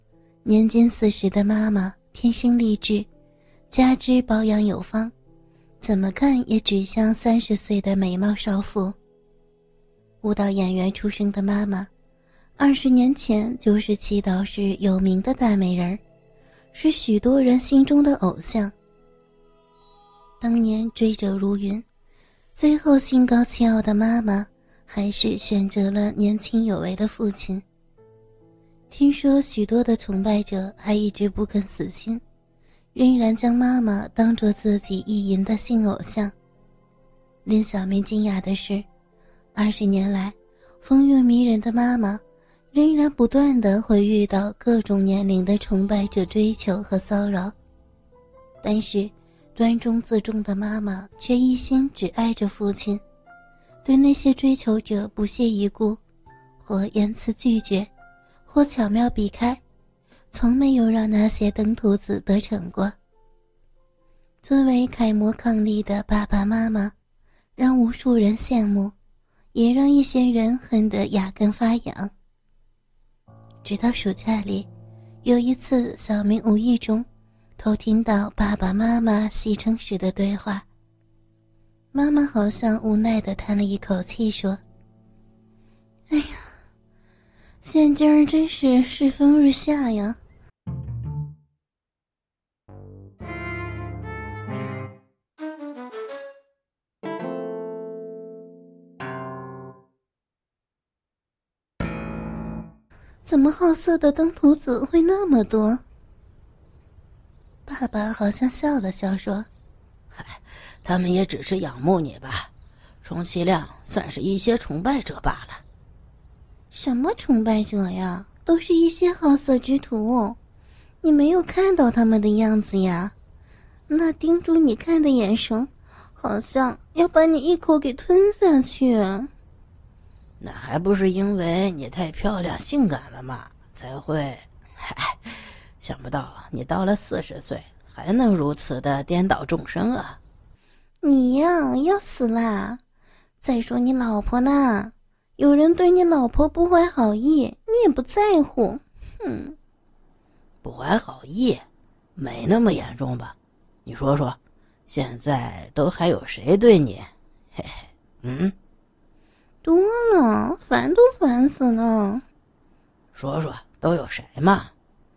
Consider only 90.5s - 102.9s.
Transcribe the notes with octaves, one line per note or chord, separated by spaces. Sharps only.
D2 C3 F3
C#2 A#2
D#2 D3
G1
D2 G#2 F3 E4 F4
A4
C3 G3 G#3
D#4
D4
B3
A4
C#5
G3 E4 A4
F3 A3 A#3 C4
F#2 C3
A1 D#2 B2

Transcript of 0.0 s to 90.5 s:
年近四十的妈妈天生丽质，加之保养有方，怎么看也只像三十岁的美貌少妇。舞蹈演员出生的妈妈，二十年前就是祈祷市有名的大美人儿，是许多人心中的偶像。当年追者如云，最后心高气傲的妈妈，还是选择了年轻有为的父亲。听说许多的崇拜者还一直不肯死心，仍然将妈妈当做自己意淫的性偶像。令小明惊讶的是。二十年来，风韵迷人的妈妈，仍然不断的会遇到各种年龄的崇拜者追求和骚扰。但是，端庄自重的妈妈却一心只爱着父亲，对那些追求者不屑一顾，或言辞拒绝，或巧妙避开，从没有让那些登徒子得逞过。作为楷模伉俪的爸爸妈妈，让无数人羡慕。也让一些人恨得牙根发痒。直到暑假里，有一次，小明无意中偷听到爸爸妈妈戏称时的对话。妈妈好像无奈的叹了一口气，说：“哎呀，现今儿真是世风日下呀，